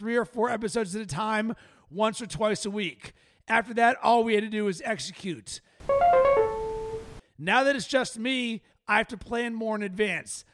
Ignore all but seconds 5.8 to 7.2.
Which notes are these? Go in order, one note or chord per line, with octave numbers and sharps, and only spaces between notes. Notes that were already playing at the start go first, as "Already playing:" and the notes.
C#5
F5
C5
C#5
A4